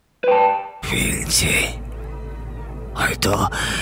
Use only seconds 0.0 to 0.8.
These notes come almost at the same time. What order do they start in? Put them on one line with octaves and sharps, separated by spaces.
B4 G5 A5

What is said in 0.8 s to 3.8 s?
ফেলছে। হয়তো